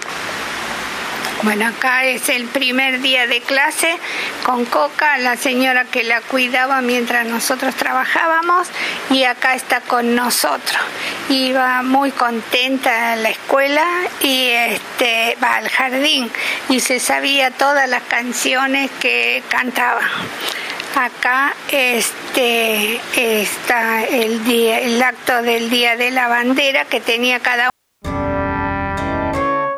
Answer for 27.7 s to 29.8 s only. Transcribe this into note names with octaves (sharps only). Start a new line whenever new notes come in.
D#1 B1 F2 D3 G3 B3 C#4 D4
G#3 A3 C#4 E4 B4
D3 A3 C4 C#5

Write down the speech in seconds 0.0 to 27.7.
Bueno, acá es el primer día de clase con Coca, la señora que la cuidaba mientras nosotros trabajábamos, y acá está con nosotros. Iba muy contenta a la escuela y este, va al jardín y se sabía todas las canciones que cantaba. Acá este, está el, día, el acto del Día de la Bandera que tenía cada